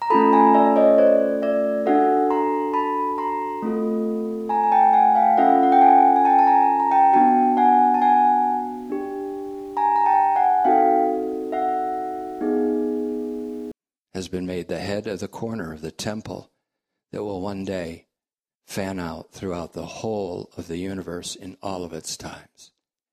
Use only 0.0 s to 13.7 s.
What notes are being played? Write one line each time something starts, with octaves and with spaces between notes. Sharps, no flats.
A#5
A3 C#4 F4 A4 A5 B5
G#5 A#5
D5 E5
C#5 D#5
C5 D5
D5 E5
D4 F#4 A4 E5 F#5
A#5 C6
A5 B5
A#5 C6
A3 C4 F4 A4
G#5 A#5
G#5
G5 A5
F#5 G#5
F5 G5
C#4 F4 A4 E5 F#5
F#5
G5
F#5 G#5
G#5
G5 A5
A5
G#5 A#5
A#5
G5 A5
B3 D4 F#4 G5 A5
F#5 G#5
A5
F#5 G#5
D4 G4
G#5 A#5
A#5
G5 A5
F#5 G#5
C4 D#4 F#4 A4 F5 G5
E5 F#5
B3 D#4 G#4